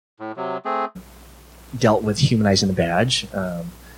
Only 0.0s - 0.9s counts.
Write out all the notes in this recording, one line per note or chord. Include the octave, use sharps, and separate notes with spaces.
A2
C3 F#3
A3 C4 G#4